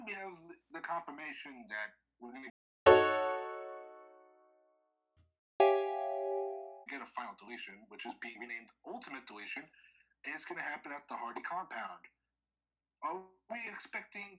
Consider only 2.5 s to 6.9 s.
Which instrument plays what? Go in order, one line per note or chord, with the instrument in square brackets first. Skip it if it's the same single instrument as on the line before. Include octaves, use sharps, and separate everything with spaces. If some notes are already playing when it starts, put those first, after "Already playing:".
[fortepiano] D#4 F#4 A4 C#5
[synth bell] G4 C#5 E5 F5 G5 G#5